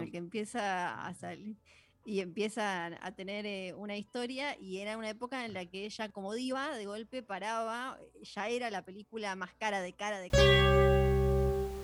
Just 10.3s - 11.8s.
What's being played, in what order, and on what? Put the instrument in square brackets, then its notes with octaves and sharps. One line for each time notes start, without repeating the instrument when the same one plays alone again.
[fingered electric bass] C2 [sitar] G4 C#5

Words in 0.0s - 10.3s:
el que empieza a salir y empieza a tener eh, una historia y era una época en la que ella como diva de golpe paraba, ya era la película más cara de cara de